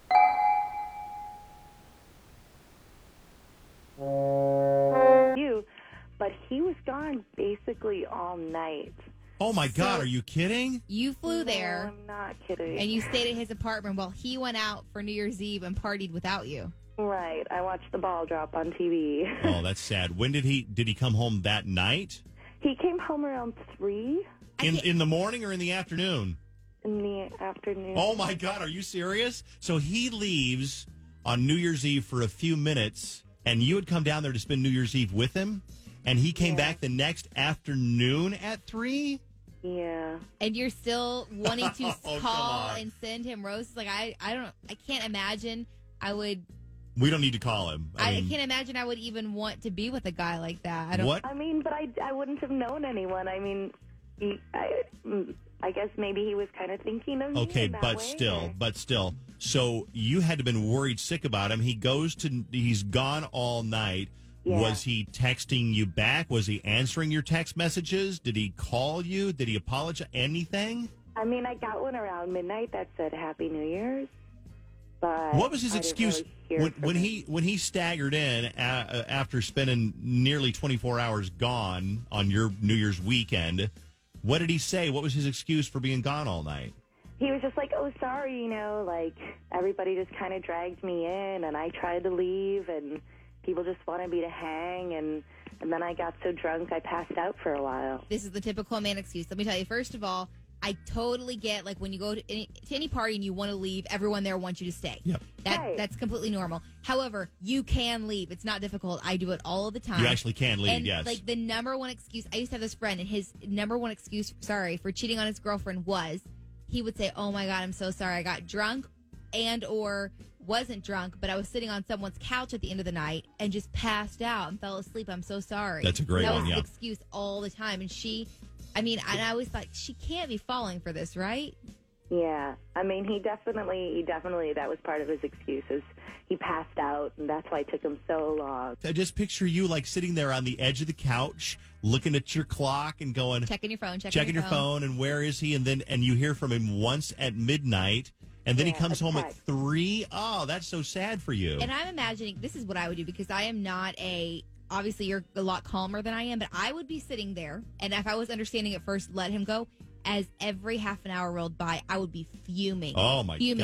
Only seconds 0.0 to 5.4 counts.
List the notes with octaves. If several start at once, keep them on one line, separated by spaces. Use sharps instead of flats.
F#5 G#5
C#3
C4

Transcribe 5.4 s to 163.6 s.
you. But he was gone basically all night. Oh my God, are you kidding? You flew No, there I'm not kidding. and you stayed at his apartment while he went out for New Year's Eve and partied without you. Right. I watched the ball drop on TV. Oh, that's sad. When did he did he come home that night? he came home around three In in the morning or in the afternoon? in the afternoon. Oh my God, are you serious? So he leaves on New Year's Eve for a few minutes, and you had come down there to spend New Year's Eve with him, and he came back the next afternoon at three. Yeah. And you're still wanting to Oh, call and send him roses. Like I, I don't, I can't imagine. I would. We don't need to call him. I, I mean, can't imagine I would even want to be with a guy like that. I don't. what? I mean, but I, I wouldn't have known anyone. I mean, he, I, I guess maybe he was kind of thinking of me. Okay, but way, still, or- but still. So you had to been worried sick about him. He goes to he's gone all night. Yeah. Was he texting you back? Was he answering your text messages? Did he call you? Did he apologize? Anything? I mean, I got one around midnight that said Happy New Year's. But What was his I excuse really when, when he when he staggered in a, uh, after spending nearly 24 hours gone on your New Year's weekend? What did he say? What was his excuse for being gone all night? he was just like, "Oh, sorry, you know, like everybody just kind of dragged me in, and I tried to leave, and people just wanted me to hang, and and then I got so drunk I passed out for a while." This is the typical man excuse. Let me tell you. First of all, I totally get like when you go to any, to any party and you want to leave, everyone there wants you to stay. Yep. That Right. that's completely normal. However, you can leave. It's not difficult. I do it all the time. You actually can leave, And yes. like the number one excuse, I used to have this friend, and his number one excuse, sorry, for cheating on his girlfriend was he would say, "Oh my god, I'm so sorry. I got drunk." And or wasn't drunk, but I was sitting on someone's couch at the end of the night and just passed out and fell asleep. I'm so sorry. That's a great that one, was yeah. excuse all the time. And she, I mean, and I was like, she can't be falling for this, right? Yeah, I mean, he definitely, he definitely, that was part of his excuses. He passed out, and that's why it took him so long. I just picture you like sitting there on the edge of the couch, looking at your clock and going, Checking your phone, checking, checking your phone and where is he and then and you hear from him once at midnight and then he comes a home at text. three. Oh, that's so sad for you. And I'm imagining this is what I would do because I am not a. Obviously, you're a lot calmer than I am, but I would be sitting there, and if I was understanding at first, let him go. As every half an hour rolled by, I would be fuming. Oh, my fuming.